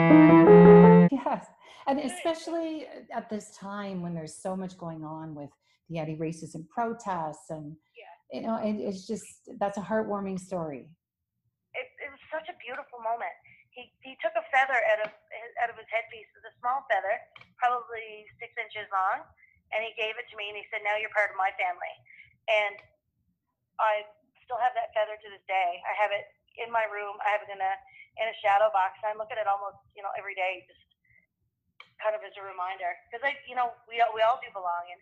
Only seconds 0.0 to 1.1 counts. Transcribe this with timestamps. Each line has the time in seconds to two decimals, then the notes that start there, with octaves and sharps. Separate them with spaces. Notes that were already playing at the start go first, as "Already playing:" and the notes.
Already playing: E3
0.10 D#4
0.29 E4
0.47 F3 G#4
0.65 G#4
0.83 A4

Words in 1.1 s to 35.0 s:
Yes. And especially at this time when there's so much going on with the anti racism protests and Yeah. you know, it, it's just that's a heartwarming story. Such a beautiful moment. He he took a feather out of out of his headpiece. It was a small feather, probably six inches long, and he gave it to me and he said, "Now you're part of my family." And I still have that feather to this day. I have it in my room. I have it in a in a shadow box. I look at it almost, you know, every day, just kind of as a reminder because I, you know, we we all do belong in,